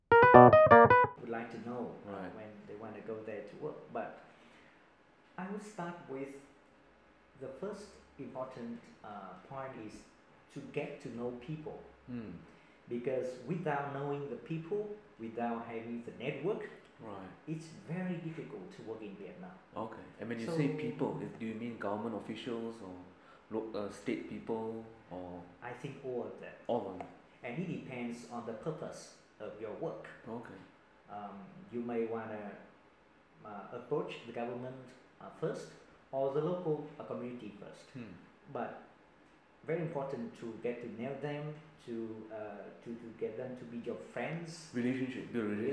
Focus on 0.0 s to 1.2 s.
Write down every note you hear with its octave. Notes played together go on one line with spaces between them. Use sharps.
A#4
B4
B2 D5
D#5
A#3 D5
B4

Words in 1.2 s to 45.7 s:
would like to know uh, Right. when they want to go there to work. But I would start with the first important uh, point is to get to know people Hmm. Because without knowing the people, without having the network, Right. it's very difficult to work in Vietnam. Okay. And when you So- say people, do you mean government officials or lo- uh, state people or I think all of that, all of them? and it depends on the purpose of your work. Okay. Um, you may want to uh, approach the government uh, first or the local uh, community first. Hmm. But very important to get to know them, to uh, to, to get them to be your friends, Relationship, build relationship.